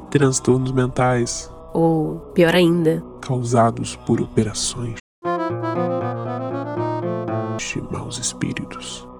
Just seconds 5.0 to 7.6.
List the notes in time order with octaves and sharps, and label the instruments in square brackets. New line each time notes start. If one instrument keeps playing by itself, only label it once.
[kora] F3 [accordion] F4
[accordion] E4
[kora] A#2
[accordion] E4
[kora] F3 [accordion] B3
[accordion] C4
[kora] A#2 [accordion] B3
[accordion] A#3
[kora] A3 [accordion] B3
[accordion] C4
[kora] A#2 [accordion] C#4
[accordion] D4
[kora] A#2 [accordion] D#4
[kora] F3 [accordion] A3
[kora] A2 [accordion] A3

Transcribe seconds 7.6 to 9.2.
de maus espíritos.